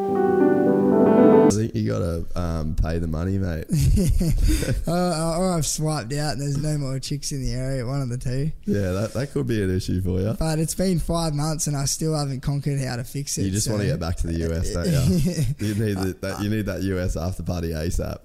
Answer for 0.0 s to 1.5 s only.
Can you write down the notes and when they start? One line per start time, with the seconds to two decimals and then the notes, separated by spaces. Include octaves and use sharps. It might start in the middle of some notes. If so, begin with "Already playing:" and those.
Already playing: G3 G4
0.08 E2
0.15 F#4
0.28 E2
0.40 D4
0.47 D3
0.66 G3 B3
0.85 E2
0.92 A3
0.99 B3
1.05 E2 A3
1.18 B3
1.23 D3
1.33 A3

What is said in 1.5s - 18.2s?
I think you gotta um, pay the money, mate. Uh, or I've swiped out and there's no more chicks in the area, one of the two. Yeah, that, that could be an issue for you. But it's been five months and I still haven't conquered how to fix it. You just so- want to get back to the US, don't you? You need the, that. You need that US after party ASAP.